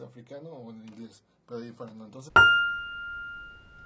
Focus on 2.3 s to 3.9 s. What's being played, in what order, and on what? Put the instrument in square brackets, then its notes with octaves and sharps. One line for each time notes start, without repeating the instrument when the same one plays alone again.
[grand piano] F6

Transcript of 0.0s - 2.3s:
africano o en inglés, pero de ahí fuera no. Entonces,